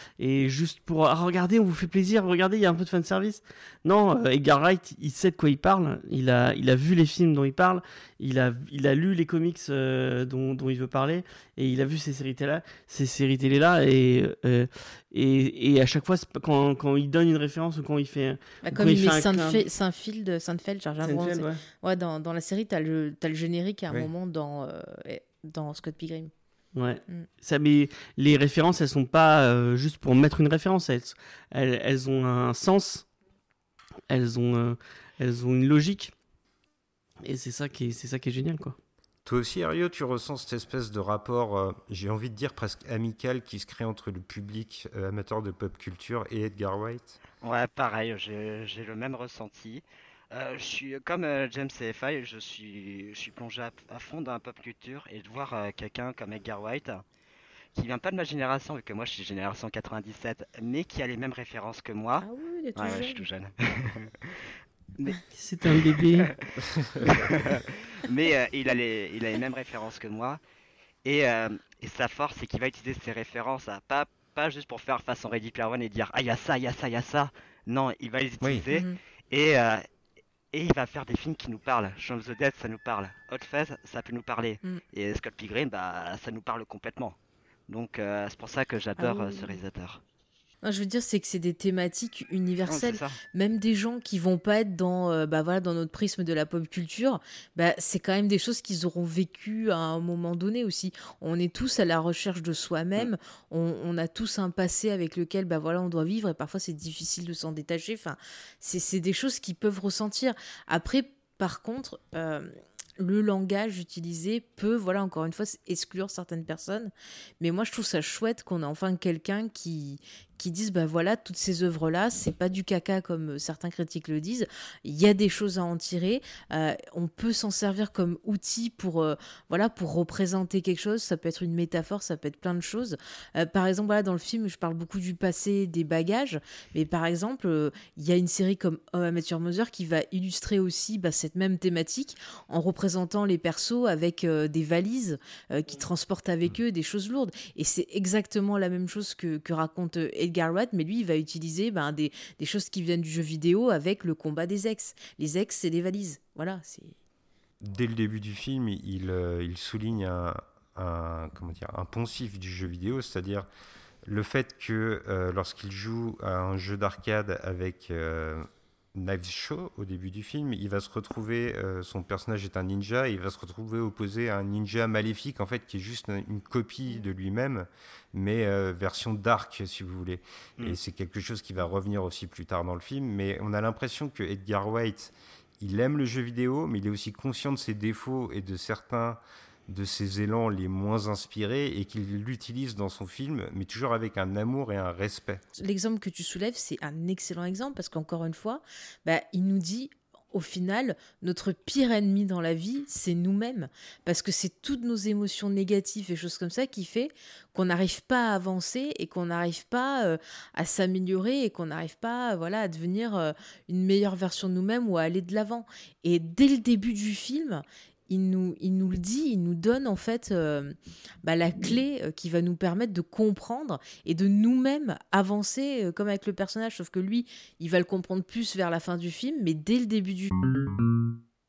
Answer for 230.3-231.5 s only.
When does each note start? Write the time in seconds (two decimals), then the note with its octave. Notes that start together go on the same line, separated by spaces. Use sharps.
230.31 F#2
230.43 C3
230.55 C#3
230.67 G2
230.79 A#2